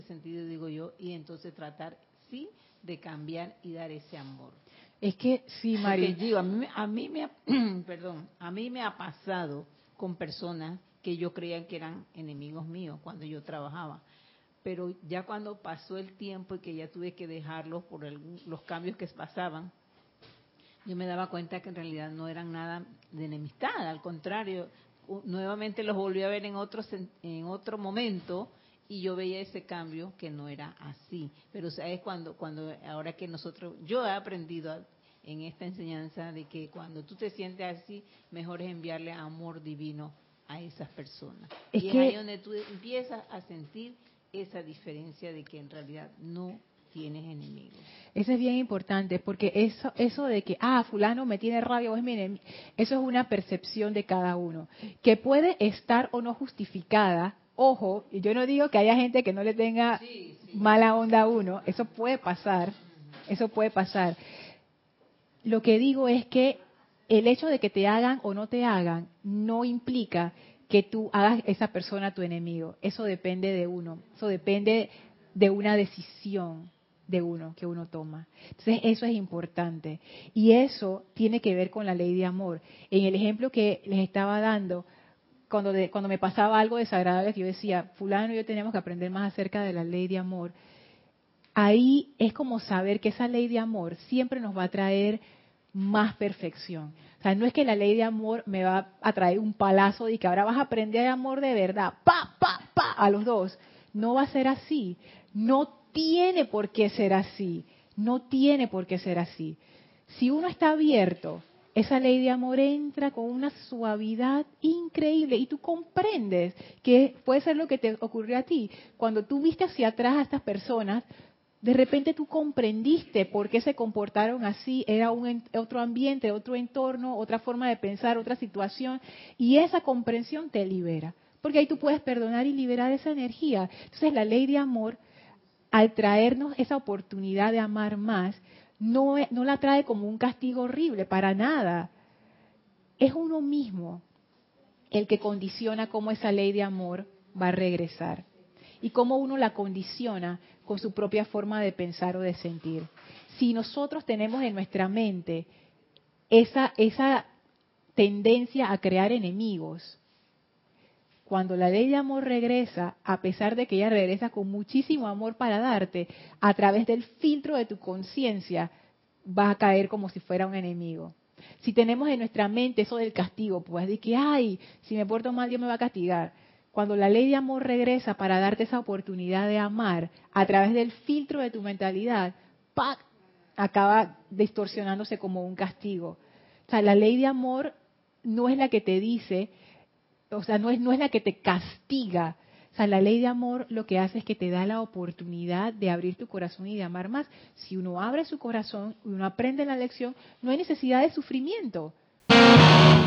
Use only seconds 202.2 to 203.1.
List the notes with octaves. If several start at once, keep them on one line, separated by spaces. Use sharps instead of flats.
A#3 C4
D#2 F#3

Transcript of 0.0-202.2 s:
sentido, digo yo, y entonces tratar, sí, de cambiar y dar ese amor. Es que sí, María. Digo, a mí, a mí me ha, perdón, a mí me ha pasado con personas que yo creía que eran enemigos míos cuando yo trabajaba pero ya cuando pasó el tiempo y que ya tuve que dejarlos por los cambios que pasaban, yo me daba cuenta que en realidad no eran nada de enemistad, al contrario, nuevamente los volví a ver en otro, en otro momento y yo veía ese cambio que no era así. Pero es cuando, cuando ahora que nosotros, yo he aprendido en esta enseñanza de que cuando tú te sientes así, mejor es enviarle amor divino a esas personas. y es ahí donde tú empiezas a sentir esa diferencia de que en realidad no tienes enemigos. Eso es bien importante, porque eso, eso de que, ah, fulano me tiene rabia o es mi enemigo, eso es una percepción de cada uno, que puede estar o no justificada. Ojo, y yo no digo que haya gente que no le tenga mala onda a uno, eso puede pasar, eso puede pasar. Lo que digo es que el hecho de que te hagan o no te hagan no implica que tú hagas esa persona tu enemigo. Eso depende de uno. Eso depende de una decisión de uno que uno toma. Entonces eso es importante. Y eso tiene que ver con la ley de amor. En el ejemplo que les estaba dando, cuando, cuando me pasaba algo desagradable, yo decía, fulano y yo tenemos que aprender más acerca de la ley de amor. Ahí es como saber que esa ley de amor siempre nos va a traer más perfección. O sea, no es que la ley de amor me va a traer un palazo y que ahora vas a aprender amor de verdad, pa, pa, pa, a los dos. No va a ser así. No tiene por qué ser así. No tiene por qué ser así. Si uno está abierto, esa ley de amor entra con una suavidad increíble y tú comprendes que puede ser lo que te ocurrió a ti. Cuando tú viste hacia atrás a estas personas, de repente tú comprendiste por qué se comportaron así, era otro ambiente, otro entorno, otra forma de pensar, otra situación, y esa comprensión te libera, porque ahí tú puedes perdonar y liberar esa energía. Entonces la ley de amor, al traernos esa oportunidad de amar más, no, no la trae como un castigo horrible, para nada. Es uno mismo el que condiciona cómo esa ley de amor va a regresar y cómo uno la condiciona con su propia forma de pensar o de sentir. Si nosotros tenemos en nuestra mente esa, esa tendencia a crear enemigos, cuando la ley de amor regresa, a pesar de que ella regresa con muchísimo amor para darte, a través del filtro de tu conciencia, va a caer como si fuera un enemigo. Si tenemos en nuestra mente eso del castigo, pues de que, ay, si me porto mal, Dios me va a castigar cuando la ley de amor regresa para darte esa oportunidad de amar a través del filtro de tu mentalidad, ¡pac! acaba distorsionándose como un castigo. O sea, la ley de amor no es la que te dice, o sea, no es, no es la que te castiga. O sea, la ley de amor lo que hace es que te da la oportunidad de abrir tu corazón y de amar más. Si uno abre su corazón y uno aprende la lección, no hay necesidad de sufrimiento.